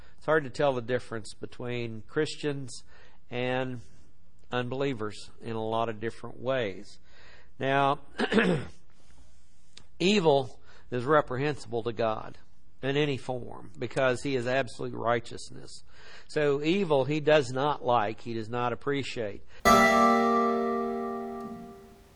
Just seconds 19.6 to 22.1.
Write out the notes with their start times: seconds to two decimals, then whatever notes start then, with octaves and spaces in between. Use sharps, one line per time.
19.66 G3 A#3 D5 E5